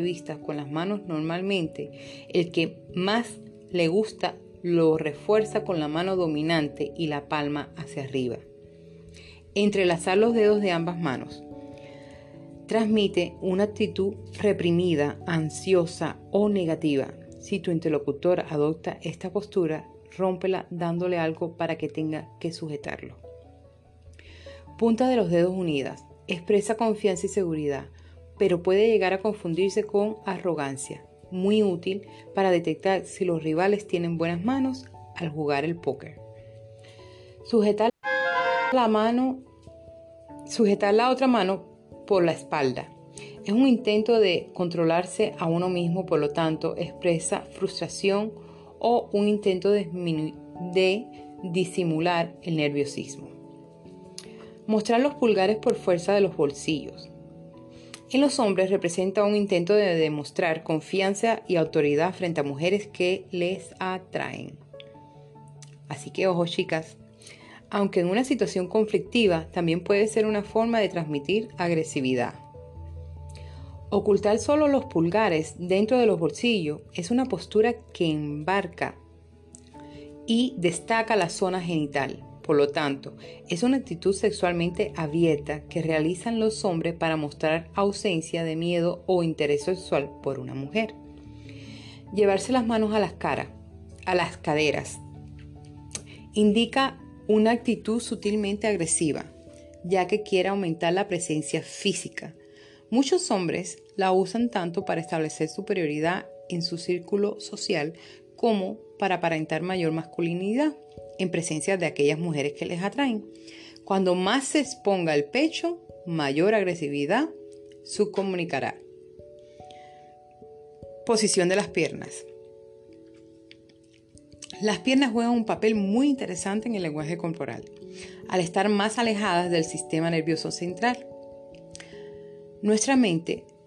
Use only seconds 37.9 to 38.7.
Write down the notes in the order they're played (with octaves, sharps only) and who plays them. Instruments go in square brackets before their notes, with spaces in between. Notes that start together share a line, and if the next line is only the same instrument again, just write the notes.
[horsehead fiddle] C5 [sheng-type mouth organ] G#5
[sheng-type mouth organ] F5
[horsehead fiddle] C5
[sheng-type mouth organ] A#4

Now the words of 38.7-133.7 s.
la mano, sujetar la otra mano por la espalda. Es un intento de controlarse a uno mismo, por lo tanto, expresa frustración o un intento de disimular el nerviosismo. Mostrar los pulgares por fuerza de los bolsillos. En los hombres representa un intento de demostrar confianza y autoridad frente a mujeres que les atraen. Así que ojo chicas, aunque en una situación conflictiva también puede ser una forma de transmitir agresividad. Ocultar solo los pulgares dentro de los bolsillos es una postura que embarca y destaca la zona genital. Por lo tanto, es una actitud sexualmente abierta que realizan los hombres para mostrar ausencia de miedo o interés sexual por una mujer. Llevarse las manos a las caras, a las caderas, indica una actitud sutilmente agresiva, ya que quiere aumentar la presencia física. Muchos hombres la usan tanto para establecer superioridad en su círculo social como para aparentar mayor masculinidad en presencia de aquellas mujeres que les atraen. Cuando más se exponga el pecho, mayor agresividad subcomunicará. Posición de las piernas. Las piernas juegan un papel muy interesante en el lenguaje corporal, al estar más alejadas del sistema nervioso central. Nuestra mente